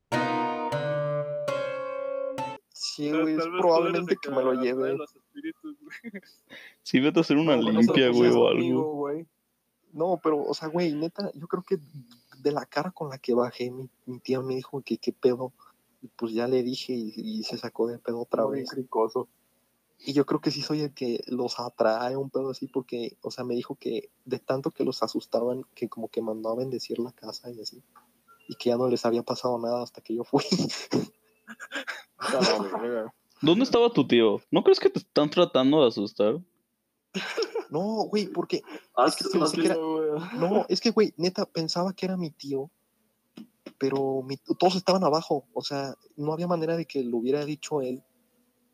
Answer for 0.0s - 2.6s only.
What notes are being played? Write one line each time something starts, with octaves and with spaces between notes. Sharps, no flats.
B3 D#4 F4 A#4
D3
C#4 C5
A4